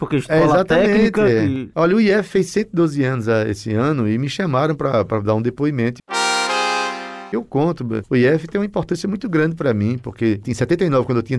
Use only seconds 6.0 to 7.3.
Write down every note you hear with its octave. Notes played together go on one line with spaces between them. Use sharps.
G3 C4 F4 G4 A#4
G#4 C5